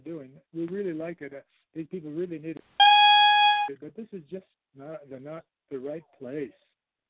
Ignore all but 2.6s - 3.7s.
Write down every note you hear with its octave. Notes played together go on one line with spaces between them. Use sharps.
G#5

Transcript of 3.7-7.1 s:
it, but this is just not they're not the right place.